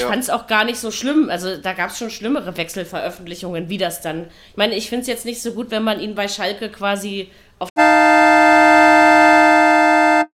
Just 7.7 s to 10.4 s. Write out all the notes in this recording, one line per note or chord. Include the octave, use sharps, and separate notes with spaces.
D#4 F5 A5